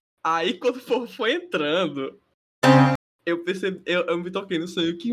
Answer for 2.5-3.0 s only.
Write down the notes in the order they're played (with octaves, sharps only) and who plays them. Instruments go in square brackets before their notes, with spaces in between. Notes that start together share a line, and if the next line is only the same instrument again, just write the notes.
[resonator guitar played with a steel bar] C#3 C4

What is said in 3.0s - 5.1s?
eu percebi. Eu, eu me toquei no sonho que.